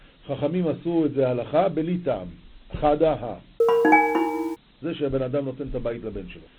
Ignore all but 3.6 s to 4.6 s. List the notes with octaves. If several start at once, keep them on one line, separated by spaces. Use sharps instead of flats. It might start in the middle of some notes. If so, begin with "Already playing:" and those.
Already playing: A#4
B5
D#4
G#5
E4 B5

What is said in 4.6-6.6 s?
זה שהבן אדם נותן את הבית לבן שלו.